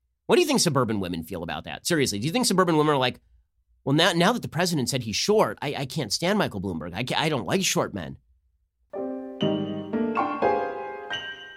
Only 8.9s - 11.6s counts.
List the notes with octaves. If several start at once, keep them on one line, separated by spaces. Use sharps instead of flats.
C4 G4 D5
G#2 D#3 G3 D#5 F7 F#7
A3 A#3 D4
D4 G5 C6 C#6 F6 E7
G4 G#4 B4 C5 F5 G#5
G6 A#6 F7 F#7